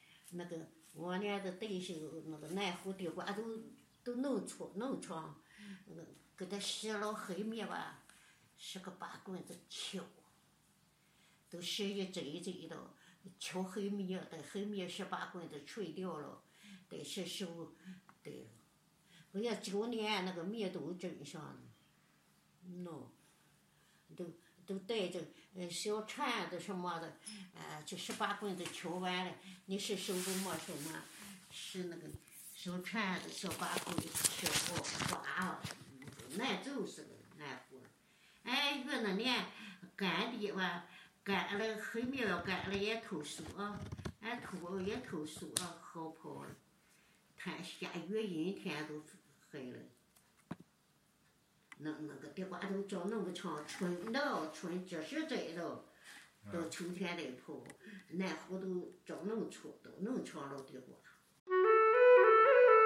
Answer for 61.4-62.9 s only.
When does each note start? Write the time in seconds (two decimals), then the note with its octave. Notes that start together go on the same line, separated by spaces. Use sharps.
61.49 F#4
61.64 A4
61.94 B4
62.18 F#4
62.23 A4
62.46 C#5
62.53 B4
62.68 A4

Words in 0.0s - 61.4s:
那个。往年的对手那个南湖地瓜都都弄粗弄长，那给他洗了黑米吧，是个八棍子敲，都洗一针一针的敲黑米，等黑米十八棍子吹掉了，得是手，对，哎呀，九年那个米都蒸上了，喏，都。都带着呃小铲子什么的，呃，就十八棍子敲完了，你是手都没手吗？是那个小铲子、小把棍敲好，刮，难走似的，难活。哎，越那年干地吧，干了黑米要干了也透熟啊，俺透也透熟啊，好跑了。看下雨阴天都黑了。那那个地瓜都长那么长，春到春结实在了，到秋天再跑，南湖都叫弄出，都弄长了地瓜，